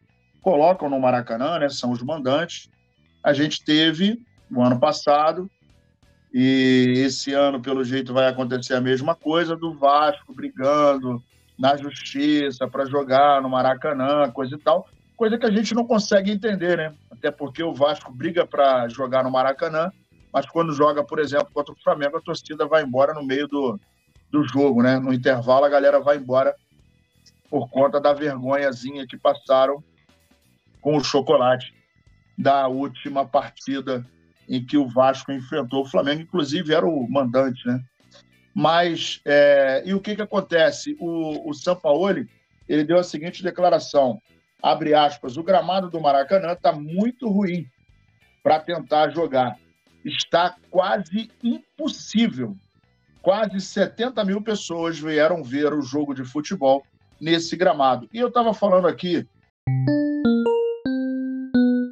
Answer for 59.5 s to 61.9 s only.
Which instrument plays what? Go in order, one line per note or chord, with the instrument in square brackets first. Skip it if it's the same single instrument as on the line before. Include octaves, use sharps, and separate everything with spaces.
[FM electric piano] C3
D4
A#3
A#4
C4
B3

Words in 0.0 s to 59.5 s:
colocam no Maracanã, né, são os mandantes, a gente teve no ano passado, e esse ano, pelo jeito, vai acontecer a mesma coisa, do Vasco brigando na justiça para jogar no Maracanã, coisa e tal, coisa que a gente não consegue entender, né? Até porque o Vasco briga para jogar no Maracanã, mas quando joga, por exemplo, contra o Flamengo, a torcida vai embora no meio do, do jogo, né? No intervalo, a galera vai embora por conta da vergonhazinha que passaram com o chocolate da última partida em que o Vasco enfrentou o Flamengo, inclusive era o mandante, né? Mas, é, e o que que acontece? O, o Sampaoli, ele deu a seguinte declaração, abre aspas, o gramado do Maracanã está muito ruim para tentar jogar está quase impossível. Quase 70 mil pessoas vieram ver o jogo de futebol nesse gramado. E eu estava falando aqui,